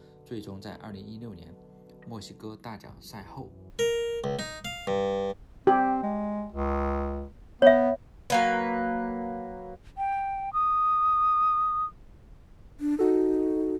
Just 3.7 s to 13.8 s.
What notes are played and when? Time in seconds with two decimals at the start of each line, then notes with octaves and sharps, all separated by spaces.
3.79 A#4
4.24 C#2
4.39 D#4
4.65 F5
4.87 G2
5.67 C4 G4
6.03 G#3
6.52 C#2
7.62 B3 C#5 E5
8.30 F#3 A#3 B4
9.98 G5
10.54 D#6
12.80 D4
12.99 D#4 F#4 A4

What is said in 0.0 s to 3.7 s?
最终在2016年 墨西哥大奖赛后